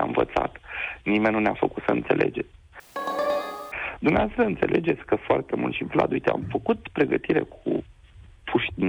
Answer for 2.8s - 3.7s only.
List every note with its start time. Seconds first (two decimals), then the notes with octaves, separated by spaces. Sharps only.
2.96 C#5
3.07 C#5
3.19 D5
3.30 G#4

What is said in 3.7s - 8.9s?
Dumneavoastră înțelegeți că foarte mult și Vlad, uite, am făcut pregătire cu puși din